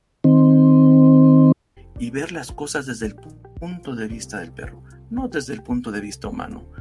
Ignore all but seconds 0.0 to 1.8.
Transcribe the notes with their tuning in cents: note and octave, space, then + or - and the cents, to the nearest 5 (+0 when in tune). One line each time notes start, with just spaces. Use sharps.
D#3 +0 C4 +0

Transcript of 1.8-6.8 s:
y ver las cosas desde el punto de vista del perro, no desde el punto de vista humano,